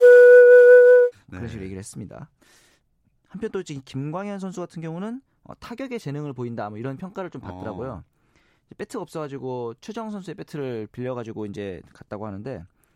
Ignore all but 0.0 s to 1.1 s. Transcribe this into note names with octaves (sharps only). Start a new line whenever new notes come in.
B4